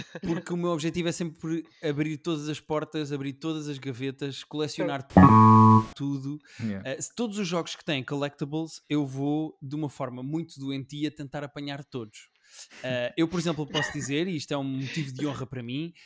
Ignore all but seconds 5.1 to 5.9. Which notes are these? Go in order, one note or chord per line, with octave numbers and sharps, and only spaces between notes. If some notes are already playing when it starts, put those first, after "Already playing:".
F#2
C#3
A2